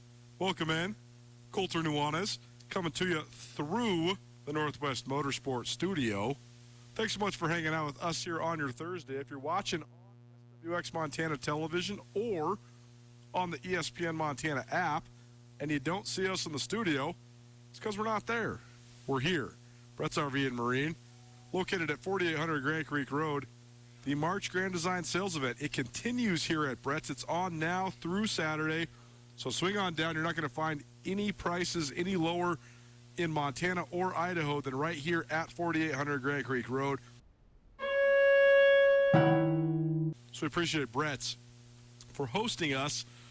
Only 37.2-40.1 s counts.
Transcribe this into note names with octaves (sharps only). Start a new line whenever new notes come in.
C#5
D#3 E4 F#5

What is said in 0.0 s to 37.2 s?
Welcome in. Colter Nuanez coming to you through the Northwest Motorsport Studio. Thanks so much for hanging out with us here on your Thursday. If you're watching on SWX Montana television or on the ESPN Montana app and you don't see us in the studio, it's because we're not there. We're here. Brett's RV and Marine, located at 4800 Grand Creek Road. The March Grand Design Sales Event. It continues here at Brett's. It's on now through Saturday. So swing on down. You're not going to find any prices any lower in Montana or Idaho than right here at 4800 Grand Creek Road.